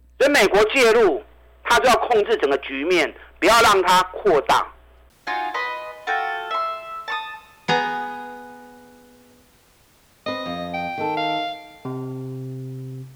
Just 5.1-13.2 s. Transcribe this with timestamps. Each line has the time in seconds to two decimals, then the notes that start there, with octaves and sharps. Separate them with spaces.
5.27 D#4 F4 F#4 G#5
5.54 B4 D#5 B5 C6
6.07 F4 F#4 A4 G5
6.51 E5 C6
7.08 A5 C#6 D#6
7.68 B3 G#4 A#5
10.26 C4 B4 D#5
10.46 F2
10.74 G5
10.98 D#3 A4
11.17 F5
11.85 C3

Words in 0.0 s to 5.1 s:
所以美国介入，他就要控制整个局面，不要让它扩大，